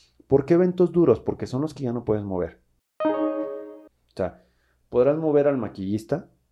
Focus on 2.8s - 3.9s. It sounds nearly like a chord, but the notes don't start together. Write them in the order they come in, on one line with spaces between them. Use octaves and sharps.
D#5 D#4 G#4 C#5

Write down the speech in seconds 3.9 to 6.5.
O sea, podrás mover al maquillista,